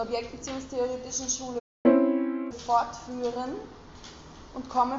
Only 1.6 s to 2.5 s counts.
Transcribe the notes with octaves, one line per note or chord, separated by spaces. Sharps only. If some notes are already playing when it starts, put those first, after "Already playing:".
C4 C#4 E4 C5